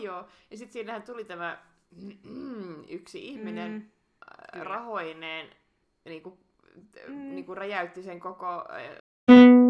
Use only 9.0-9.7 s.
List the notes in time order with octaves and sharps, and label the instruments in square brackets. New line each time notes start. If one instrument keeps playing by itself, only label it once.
[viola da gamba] B3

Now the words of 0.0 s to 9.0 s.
joo. Ja sitten siinähän tuli tämä yksi ihminen mm, rahoineen niin kuin mm. niin kuin räjäytti sen koko äh,